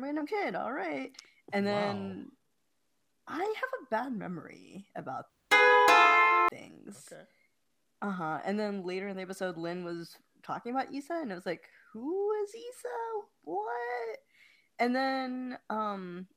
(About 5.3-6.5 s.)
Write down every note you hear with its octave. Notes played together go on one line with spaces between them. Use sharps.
G#4 B4
F4 A4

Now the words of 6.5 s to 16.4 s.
things. Okay. Uh huh. And then later in the episode, Lynn was talking about Issa, and I was like, "Who is Issa? What?" And then um,